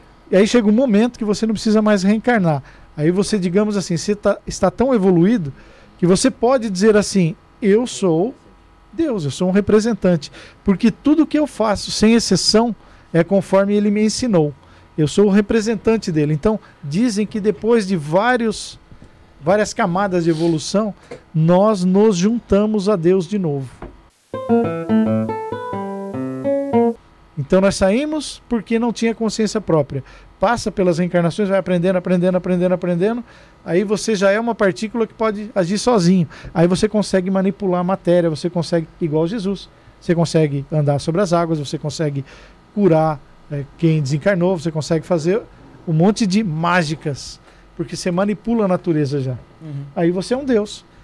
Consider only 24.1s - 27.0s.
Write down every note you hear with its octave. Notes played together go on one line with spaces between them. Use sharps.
C5
A#3
E3
A3
A2
A4
B4
G3
C3
C#4
A#3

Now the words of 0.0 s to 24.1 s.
E aí chega um momento que você não precisa mais reencarnar. Aí você, digamos assim, você tá- está tão evoluído que você pode dizer assim: eu sou Deus, eu sou um representante. Porque tudo que eu faço, sem exceção, é conforme ele me ensinou. Eu sou o representante dele. Então, dizem que depois de vários, várias camadas de evolução, nós nos juntamos a Deus de novo.